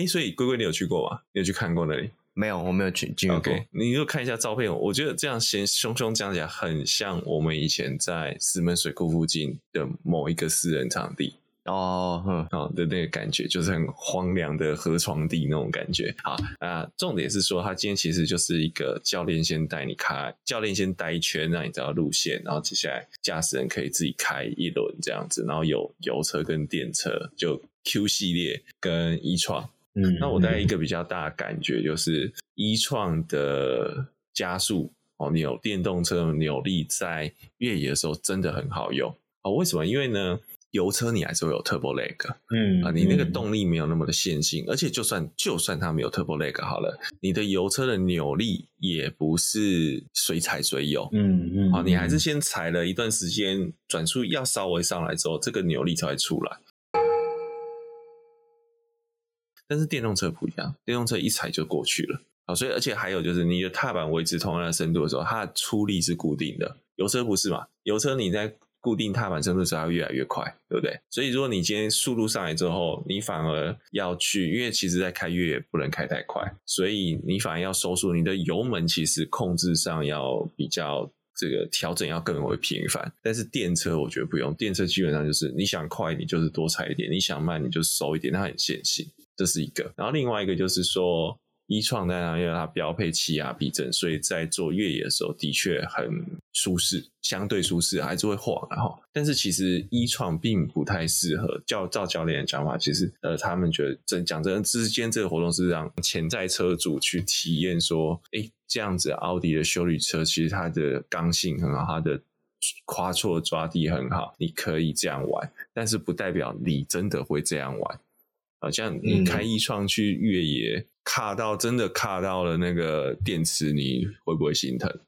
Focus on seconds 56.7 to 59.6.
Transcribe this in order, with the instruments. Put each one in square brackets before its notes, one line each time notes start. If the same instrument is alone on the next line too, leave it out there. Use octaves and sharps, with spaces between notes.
[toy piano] A#4 G#5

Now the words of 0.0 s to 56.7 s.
哎，所以龟龟，你有去过吗？你有去看过那里？没有，我没有去进过。Okay, 你就看一下照片，我觉得这样先凶凶讲起来，很像我们以前在石门水库附近的某一个私人场地。哦，哼，好的那个感觉就是很荒凉的河床地那种感觉。好，那，重点是说，他今天其实就是一个教练先带你开，教练先带一圈，让你知道路线，然后接下来驾驶人可以自己开一轮这样子，然后有油车跟电车，就 Q 系列跟 e-tron。嗯，那我带一个比较大的感觉就是 e-tron 的加速哦，你有电动车扭力在越野的时候真的很好用。哦，为什么？因为呢。油车你还是会有 turbo lag，嗯啊，你那个动力没有那么的线性，嗯、而且就算就算它没有 turbo lag 好了，你的油车的扭力也不是随踩随有，嗯嗯，啊，你还是先踩了一段时间，转速要稍微上来之后，这个扭力才会出来。